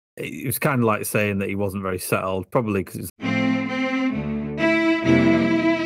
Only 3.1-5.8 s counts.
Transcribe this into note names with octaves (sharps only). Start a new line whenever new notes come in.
A2 F3 A3 C4
C4
D2 D3 A3
E4
F2 C3 E3 G3 A#3 E4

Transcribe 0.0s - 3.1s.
it was kind of like saying that he wasn't very settled, probably because it was